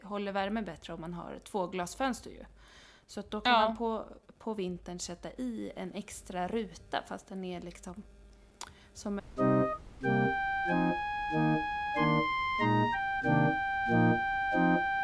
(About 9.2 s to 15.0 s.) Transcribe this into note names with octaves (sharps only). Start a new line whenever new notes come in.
C3 G3 C4 D#4 D#5
C3 G3 A#3 G5
F3 C4 D#4 G#5
D#3 A#3 D#4
D#3 A#3 D4 C6
A#2 G#3 D#4 A#5
G5
C3 D#3 A#3 D4 G5
A#2 F3 A#3 D#4
F3 C4 D#4